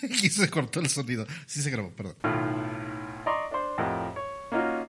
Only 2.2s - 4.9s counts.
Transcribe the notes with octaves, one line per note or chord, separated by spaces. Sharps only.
B1 A2 D#3 A3 F4
D5 D#5 A#5 C6 C#6
D4 C5
F2 A2 G4 A#4 D#5 F#5
C#5
A#3 C#4 D#4 F4 F#4